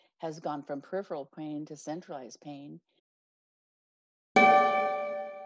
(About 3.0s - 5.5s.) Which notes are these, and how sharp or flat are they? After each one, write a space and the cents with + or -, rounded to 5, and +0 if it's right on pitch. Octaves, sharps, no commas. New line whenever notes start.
D5 +0 G5 -35